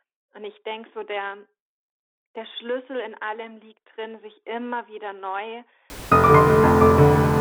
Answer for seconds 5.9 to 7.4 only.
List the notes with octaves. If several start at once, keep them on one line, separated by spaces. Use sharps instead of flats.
F1 D#6
D6
D3
C6
A3
F2
F1 D6
D3
A3